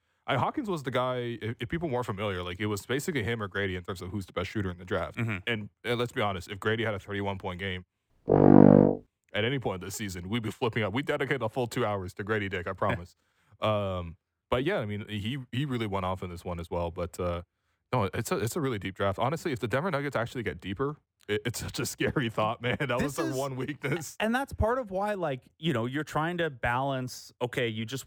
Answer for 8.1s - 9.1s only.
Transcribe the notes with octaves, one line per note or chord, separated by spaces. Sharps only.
G1